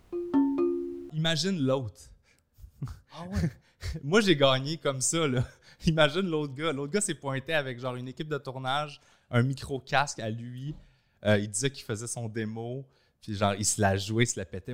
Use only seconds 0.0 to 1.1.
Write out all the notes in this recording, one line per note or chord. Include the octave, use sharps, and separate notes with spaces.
F4
C#4
F4